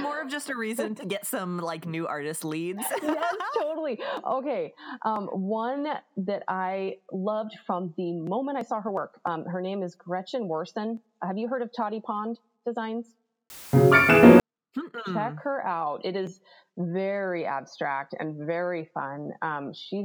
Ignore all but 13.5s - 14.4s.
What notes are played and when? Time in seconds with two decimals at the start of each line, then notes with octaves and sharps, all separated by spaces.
13.73 C#3 F#3
13.92 D6 F6 A6 C#7 D7
14.08 E3 G#4 F#6 E7
14.23 F3 F#3 A#3 B3 C#4 D#4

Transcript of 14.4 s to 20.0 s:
Mm-mm. Check her out. It is very abstract and very fun. Um, she